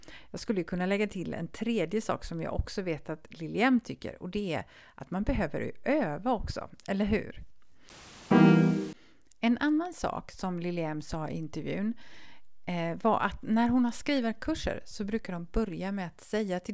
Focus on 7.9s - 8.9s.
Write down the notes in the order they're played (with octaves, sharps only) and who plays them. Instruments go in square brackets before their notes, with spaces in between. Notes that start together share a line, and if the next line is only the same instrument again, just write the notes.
[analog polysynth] E3 G3 B3 D#4 G4 [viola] A#3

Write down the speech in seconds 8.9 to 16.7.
En annan sak som Liljem sa i intervjun eh, var att när hon har skrivarkurser så brukar de börja med att säga till